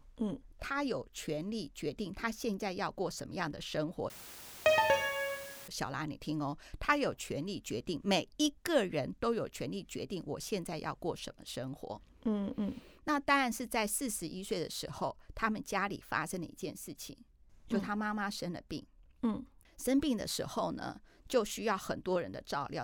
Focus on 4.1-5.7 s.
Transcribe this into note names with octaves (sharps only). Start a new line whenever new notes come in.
D#5
A5
C#5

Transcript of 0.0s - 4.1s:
嗯，他有权利决定他现在要过什么样的生活。